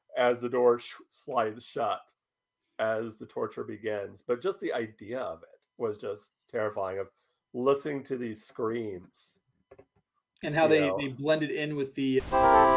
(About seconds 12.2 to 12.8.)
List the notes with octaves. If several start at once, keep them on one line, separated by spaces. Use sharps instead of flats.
C4 E4 G4 C5
A#4
A4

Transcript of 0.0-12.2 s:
as the door sh- slides shut as the torture begins. But just the idea of it was just terrifying of listening to these screams. and how they, know. they blended in with the